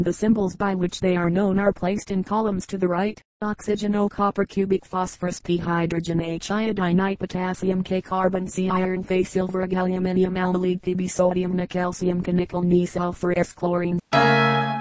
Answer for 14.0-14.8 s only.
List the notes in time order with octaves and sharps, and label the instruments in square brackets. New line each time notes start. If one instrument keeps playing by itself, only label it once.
[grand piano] C#3 A#3 [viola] A3 G#5 [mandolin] E5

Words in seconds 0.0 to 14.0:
the symbols by which they are known are placed in columns to the right. Oxygen O copper cubic phosphorus P hydrogen H iodine I potassium K carbon C iron Fe silver G aluminium alumide Pb sodium Na calcium K nickel Ni sulfur S chlorine